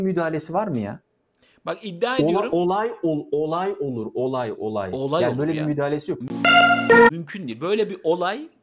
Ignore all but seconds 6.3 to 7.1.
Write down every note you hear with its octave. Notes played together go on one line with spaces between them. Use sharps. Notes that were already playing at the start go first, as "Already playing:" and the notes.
Already playing: A#2 F3 A#3 C#4
F5
C#3 F3 A#3 A#4